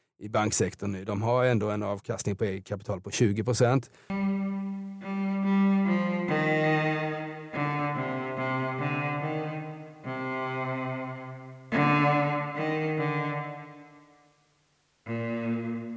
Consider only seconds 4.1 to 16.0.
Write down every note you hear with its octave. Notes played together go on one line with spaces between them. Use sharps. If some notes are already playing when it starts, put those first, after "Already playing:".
Already playing: G3
G3
G3
F3
D#3
D3
C3
C3
D3
D#3
C3
D3
D#3
D3
A#2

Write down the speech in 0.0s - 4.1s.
i banksektorn nu. De har ändå en avkastning på eget kapital på 20 procent.